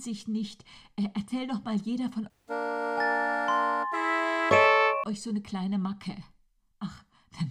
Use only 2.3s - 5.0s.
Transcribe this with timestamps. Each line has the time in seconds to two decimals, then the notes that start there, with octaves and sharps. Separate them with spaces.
2.49 A#3 D4 A#4
2.97 G#5 A6
3.48 C6
3.93 E4 G#4 E5
4.51 A4 C#5 D#5 C#6 D7 E7